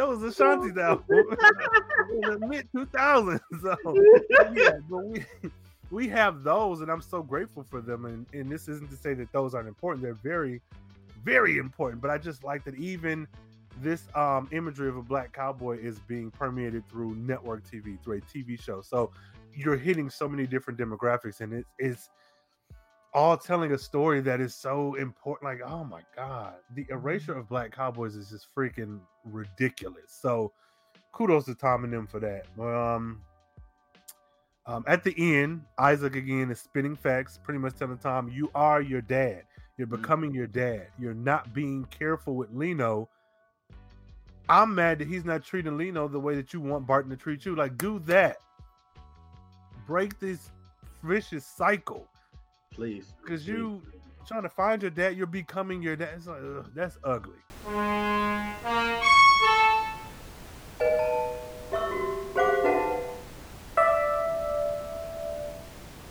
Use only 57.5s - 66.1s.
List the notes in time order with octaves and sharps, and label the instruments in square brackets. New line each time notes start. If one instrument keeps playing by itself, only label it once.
[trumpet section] G#3
A#3
C#6
A4
[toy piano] B4 D#5 G#5
A5
G4 E5 C#6 E6
F#4 G4
G4 G#4 C5 F5 F#5 D6
D#4 F#4 B4 E5 F#5 A5
[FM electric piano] D5 E5